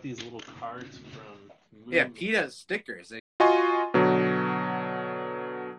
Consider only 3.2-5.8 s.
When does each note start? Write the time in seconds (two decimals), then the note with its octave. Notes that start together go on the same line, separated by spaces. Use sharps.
3.40 F4 F#4 D#5 G#5 C6 C#6
3.94 B2 D3 F#3 B4